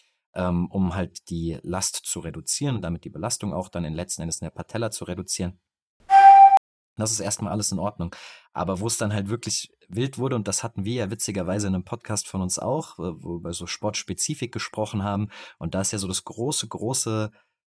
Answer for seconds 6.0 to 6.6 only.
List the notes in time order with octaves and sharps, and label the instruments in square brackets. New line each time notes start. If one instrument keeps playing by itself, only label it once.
[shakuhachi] G5